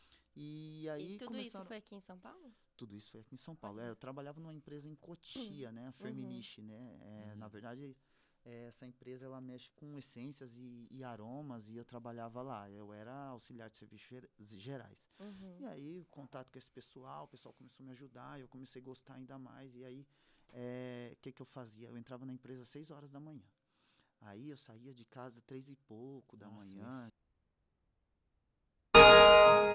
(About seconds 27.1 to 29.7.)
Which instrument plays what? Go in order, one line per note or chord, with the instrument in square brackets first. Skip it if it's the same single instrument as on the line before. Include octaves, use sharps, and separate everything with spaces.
[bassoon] G#3 [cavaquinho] A#4 G#5 [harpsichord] D#6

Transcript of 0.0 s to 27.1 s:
E aí, E tudo começaram... isso foi aqui em São Paulo? Tudo isso foi aqui em São Paulo. É, eu trabalhava numa empresa em Cotia, né? A Ferminiche, né? É, Na Uhum. verdade, é, essa empresa ela mexe com essências e, e aromas e eu trabalhava lá. Eu era auxiliar de serviços ger- gerais. Uhum. E aí, o contato com esse pessoal, o pessoal começou a me ajudar, eu comecei a gostar ainda mais. E aí, é, o que, que eu fazia? Eu entrava na empresa às 6 horas da manhã. Aí eu saía de casa três e pouco da Nossa, manhã.